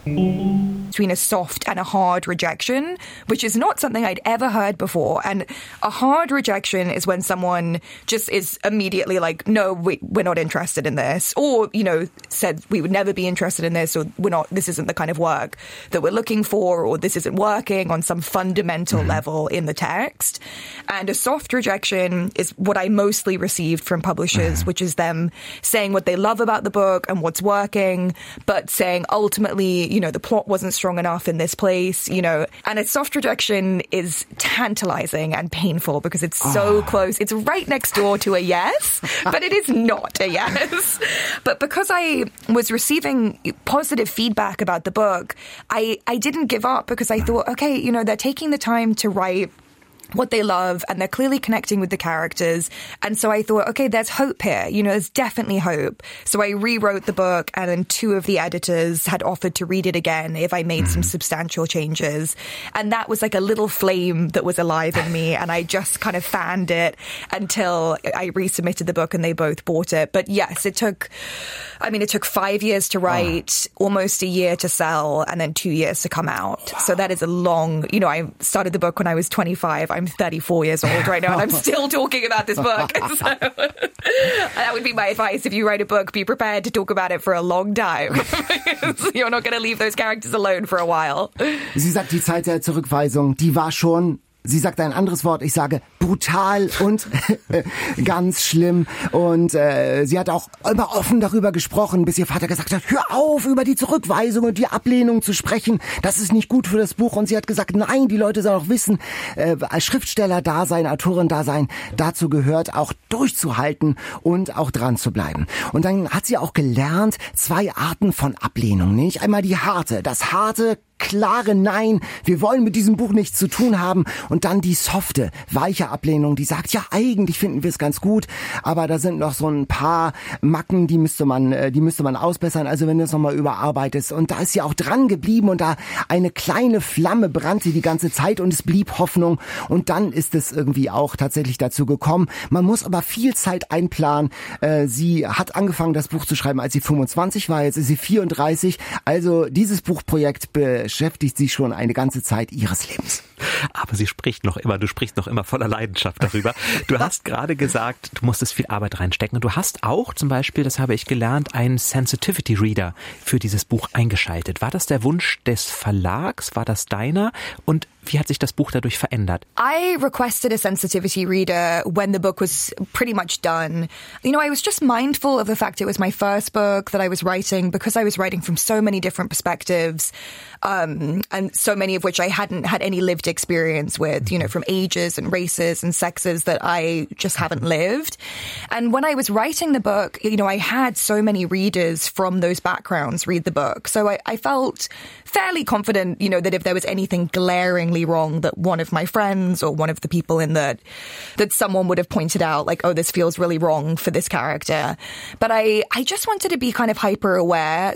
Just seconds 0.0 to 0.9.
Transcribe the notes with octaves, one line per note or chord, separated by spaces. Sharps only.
D3
F#3
D3
G3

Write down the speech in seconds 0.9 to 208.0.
between a soft and a hard rejection, which is not something I'd ever heard before. And a hard rejection is when someone just is immediately like, no, we, we're not interested in this, or, you know, said we would never be interested in this, or we're not, this isn't the kind of work that we're looking for, or this isn't working on some fundamental mm-hmm. level in the text. And a soft rejection is what I mostly received from publishers, which is them saying what they love about the book and what's working, but saying ultimately, you know, the plot wasn't strong enough in this place, you know, and a soft rejection is tantalizing and painful because it's so ah. close. It's right next door to a yes, but it is not a yes. But because I was receiving positive feedback about the book, I, I didn't give up because I thought, okay, you know, they're taking the time to write what they love and they're clearly connecting with the characters. And so I thought, okay, there's hope here. You know, there's definitely hope. So I rewrote the book and then two of the editors had offered to read it again if I made some hmm. substantial changes. And that was like a little flame that was alive in me. And I just kind of fanned it until I resubmitted the book and they both bought it. But yes, it took, I mean, it took five years to write, almost a year to sell, and then two years to come out. So that is a long, you know, I started the book when I was 25. I'm 34 years old right now, and I'm still talking about this book. So that would be my advice. If you write a book, be prepared to talk about it for a long time. You're not going to leave those characters alone for a while. Sie sagt, die Zeit der Zurückweisung, die war schon Sie sagt ein anderes Wort, ich sage brutal und ganz schlimm. Und äh, sie hat auch immer offen darüber gesprochen, bis ihr Vater gesagt hat, hör auf, über die Zurückweisung und die Ablehnung zu sprechen. Das ist nicht gut für das Buch. Und sie hat gesagt, nein, die Leute sollen auch wissen, äh, als Schriftsteller da sein, Autorin da sein, dazu gehört auch durchzuhalten und auch dran zu bleiben. Und dann hat sie auch gelernt, zwei Arten von Ablehnung. Nicht einmal die harte, das harte klare Nein, wir wollen mit diesem Buch nichts zu tun haben. Und dann die softe, weiche Ablehnung, die sagt, ja, eigentlich finden wir es ganz gut, aber da sind noch so ein paar Macken, die müsste man, äh, die müsste man ausbessern. Also wenn du es nochmal überarbeitest. Und da ist sie auch dran geblieben und da eine kleine Flamme brannte die ganze Zeit und es blieb Hoffnung. Und dann ist es irgendwie auch tatsächlich dazu gekommen. Man muss aber viel Zeit einplanen. Äh, sie hat angefangen, das Buch zu schreiben, als sie 25 war. Jetzt ist sie 34. Also dieses Buchprojekt beschäftigt sie schon eine ganze Zeit ihres Lebens. Aber sie spricht noch immer, du sprichst noch immer voller Leidenschaft darüber. Du hast gerade gesagt, du musstest viel Arbeit reinstecken. Und du hast auch zum Beispiel, das habe ich gelernt, einen Sensitivity Reader für dieses Buch eingeschaltet. War das der Wunsch des Verlags? War das deiner? Und wie hat sich das Buch dadurch verändert? I requested a sensitivity reader when the book was pretty much done. You know, I was just mindful of the fact it was my first book that I was writing because I was writing from so many different perspectives, um, and so many of which I hadn't had any lived experience with, you know, from ages and races and sexes that I just haven't lived. And when I was writing the book, you know, I had so many readers from those backgrounds read the book. So I, I felt fairly confident, you know, that if there was anything glaringly wrong that one of my friends or one of the people in the, that someone would have pointed out, like, oh, this feels really wrong for this character. But I, I just wanted to be kind of hyper aware.